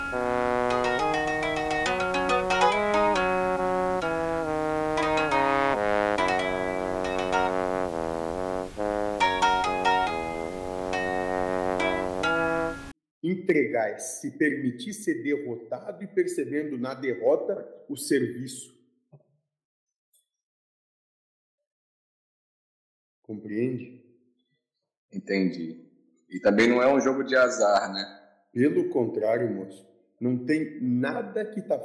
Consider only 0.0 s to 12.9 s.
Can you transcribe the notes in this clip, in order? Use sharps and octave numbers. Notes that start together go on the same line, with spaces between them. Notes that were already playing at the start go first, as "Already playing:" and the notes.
Already playing: C#4
B2
G#4
F#4 A#4
D#3 G#4
F#4
F#4
E4
F#4
F#4
F#3 B3
C#4
C#4
B3
F#4 A#4
G#4 B4
G#3 E4
D#4
F#3 C#4
F#3
E3 C#4
D#3
E4
D#4
C#4
C#3 D#4
G#2
F#2 E4
F#4
E4
F#4
F#4
F#4 A#4
E2
F#2
G#2
F#2 A#4 C#5
F#4 A#4
F#2 G#4
F#4 A#4
E2 G#4
F#2
F#4
E4
E3 C#4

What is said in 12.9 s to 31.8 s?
entregar, é se permitir ser derrotado e percebendo na derrota o serviço. Compreende? Entendi. E também não é um jogo de azar, né? Pelo contrário, moço, não tem nada que está